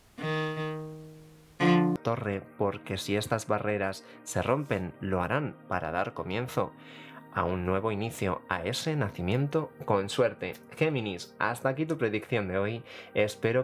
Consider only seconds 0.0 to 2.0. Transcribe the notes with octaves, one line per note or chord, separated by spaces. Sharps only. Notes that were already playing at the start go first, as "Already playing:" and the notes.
D#3
D3 F3